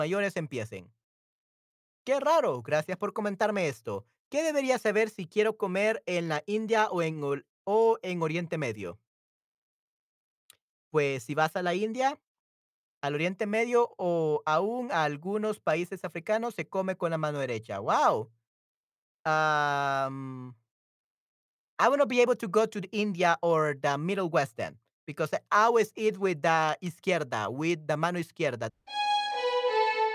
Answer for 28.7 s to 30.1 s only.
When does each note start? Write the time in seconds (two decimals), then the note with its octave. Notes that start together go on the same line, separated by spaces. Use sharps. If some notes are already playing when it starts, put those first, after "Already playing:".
28.89 G#5
29.35 B4
29.69 A4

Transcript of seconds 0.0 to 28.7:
mayores empiecen. Qué raro, gracias por comentarme esto. ¿Qué debería saber si quiero comer en la India o en, o en Oriente Medio? Pues si vas a la India, al Oriente Medio o aún a algunos países africanos, se come con la mano derecha. ¡Wow! Um, I not be able to go to India or the Middle West then because I always eat with the izquierda, with the mano izquierda.